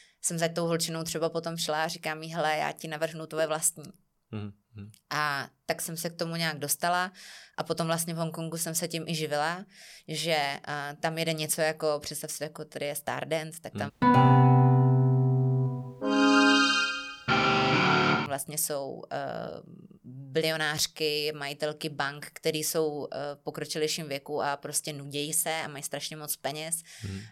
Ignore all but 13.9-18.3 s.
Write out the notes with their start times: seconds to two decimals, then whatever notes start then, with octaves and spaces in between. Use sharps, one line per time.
14.02 B3
14.14 C3
16.01 G#2 G#3 C#4 D#6 F6 G6
17.28 D2 G4
17.73 D3 F#3